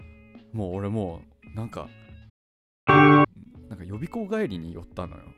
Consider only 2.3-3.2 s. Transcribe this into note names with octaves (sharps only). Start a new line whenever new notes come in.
D3 G4 C#6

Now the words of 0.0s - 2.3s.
もう俺もう、なんか、